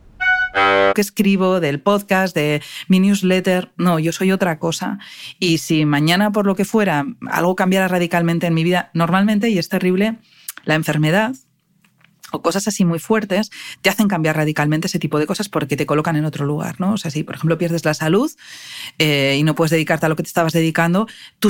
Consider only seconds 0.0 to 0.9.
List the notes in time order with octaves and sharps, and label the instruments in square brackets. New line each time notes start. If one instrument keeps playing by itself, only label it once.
[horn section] F#5
G2